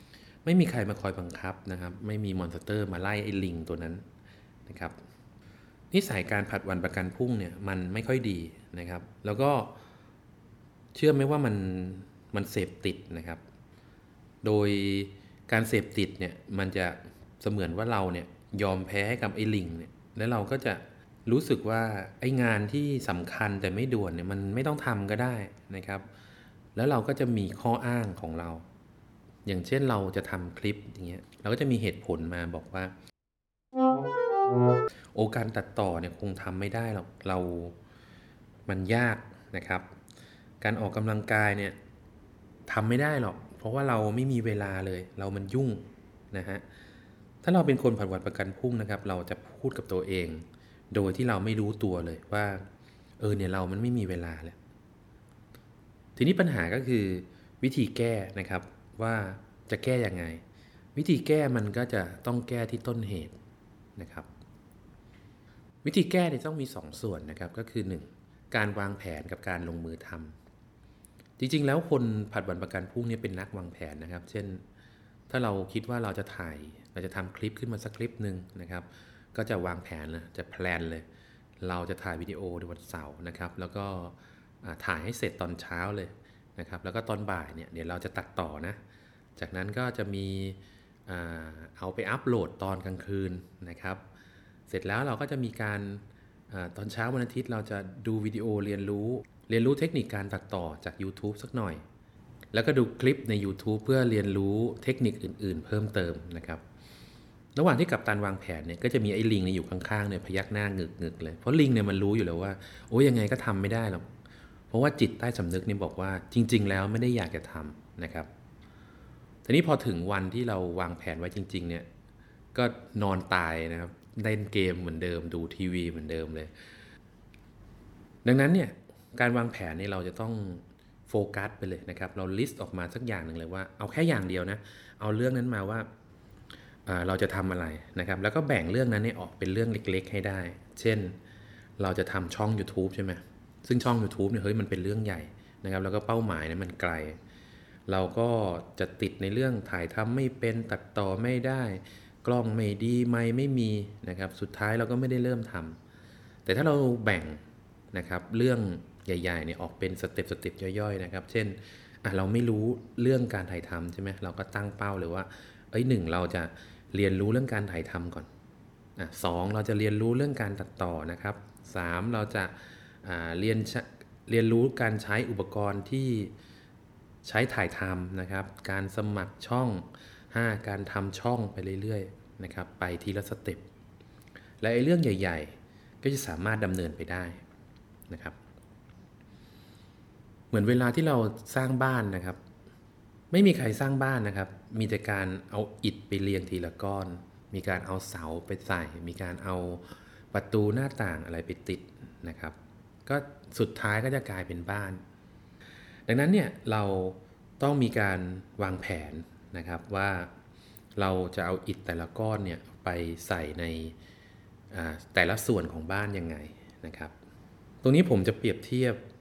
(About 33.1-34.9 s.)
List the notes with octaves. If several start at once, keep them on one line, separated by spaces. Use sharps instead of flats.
C4
C#3
B4
A#4
G4
B2
A4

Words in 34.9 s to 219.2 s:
โอการตัดต่อเนี่ยคงทำไม่ได้หรอกเรามันยากนะครับการออกกำลังกายเนี่ยทำไม่ได้หรอก เพราะว่าเราไม่มีเวลาเลย เรามันยุ่งนะฮะถ้าเราเป็นคนผัดวันประกันพุ่งนะครับ เราจะพูดกับตัวเองโดยที่เราไม่รู้ตัวเลยว่าเออเนี่ยเรามันไม่มีเวลาแล้วทีนี้ปัญหาก็คือวิธีแก้นะครับว่าจะแก้ยังไงวิธีแก้มันก็จะต้องแก้ที่ต้นเหตุนะครับ วิธีแก้เนี่ยต้องมี 2สส่วนนะครับก็คือ 1. การวางแผนกับการลงมือทำจริงๆ แล้วคนผัดวันประกันพรุ่งเนี่ยเป็นนักวางแผนนะครับ เช่นถ้าเราคิดว่าเราจะถ่ายเราจะทำคลิปขึ้นมาสักคลิปหนึ่งนะครับก็จะวางแผนเลยจะแพลนเลยเราจะถ่ายวิดีโอในวันเสาร์นะครับ แล้วก็ถ่ายให้เสร็จตอนเช้าเลยนะครับ แล้วก็ตอนบ่ายเนี่ยเดี๋ยวเราจะตัดต่อนะจากนั้นก็จะมีเอาไปอัปโหลดตอนกลางคืนนะครับเสร็จแล้วเราก็จะมีการอตอนเช้าวันอาทิตย์เราจะดูวิดีโอเรียนรู้ เรียนรู้เทคนิคการตัดต่อจาก YouTube สักหน่อย แล้วก็ดูคลิปใน YouTube เพื่อเรียนรู้เทคนิคอื่น ๆ เพิ่มเติมนะครับ ระหว่างที่กับตันวางแผนเนี่ยก็จะมีไอ้ลิงเนี่ยอยู่ข้างๆเนี่ยพยักหน้าเงึกๆเลย เพราะลิงเนี่ยมันรู้อยู่แล้วว่าโอ้ยยังไงก็ทำไม่ได้หรอกเพราะว่าจิตใต้สำนึกเนี่ยบอกว่าจริง ๆ แล้วไม่ได้อยากจะทำนะครับทีนี้พอถึงวันที่เราวางแผนไว้จริง ๆ เนี่ยก็นอนตายนะครับเล่นเกมเหมือนเดิม ดูทีวีเหมือนเดิมเลยดังนั้นเนี่ยการวางแผนนี่เราจะต้องโฟกัสไปเลยนะครับ เราลิสต์ออกมาสักอย่างหนึ่งเลยว่าเอาแค่อย่างเดียวนะเอาเรื่องนั้นมาว่าเราจะทำอะไรนะครับ แล้วก็แบ่งเรื่องนั้นนี่ออกเป็นเรื่องเล็ก ๆ ให้ได้เช่น เราจะทำช่อง YouTube ใช่ไหม ซึ่งช่อง YouTube เนี่ยเฮ้ยมันเป็นเรื่องใหญ่ นะครับ แล้วก็เป้าหมายเนี่ยมันไกลเราก็จะติดในเรื่องถ่ายทำไม่เป็นตัดต่อไม่ได้กล้องไม่ดีไม่ไม่มีนะครับ สุดท้ายเราก็ไม่ได้เริ่มทำแต่ถ้าเราแบ่งนะครับเรื่องใหญ่ๆเนี่ยออกเป็นสเต็ปสเต็ปย่อยๆนะครับ เช่นเราไม่รู้เรื่องการถ่ายทำใช่ไหมเราก็ตั้งเป้าเลยว่าเอ้ยหนึ่งเราจะเรียนรู้เรื่องการถ่ายทำก่อนอะสองเราจะเรียนรู้เรื่องการตัดต่อนะครับสามเราจะเรียนเรียนรู้การใช้อุปกรณ์ที่ใช้ถ่ายทำนะครับ การสมัครช่อง 5 การทำช่องไปเรื่อยๆนะครับไปทีละสเต็ป และไอ้เรื่องใหญ่ๆ ก็จะสามารถดำเนินไปได้นะครับเหมือนเวลาที่เราสร้างบ้านนะครับไม่มีใครสร้างบ้านนะครับ มีแต่การเอาอิฐไปเรียงทีละก้อนมีการเอาเสาไปใส่ มีการเอาประตูหน้าต่างอะไรไปติดนะครับก็สุดท้ายก็จะกลายเป็นบ้านดังนั้นเนี่ยเราต้องมีการวางแผนนะครับว่าเราจะเอาอิฐแต่ละก้อนเนี่ยไปใส่ในแต่ละส่วนของบ้านยังไงนะครับตรงนี้ผมจะเปรียบเทียบ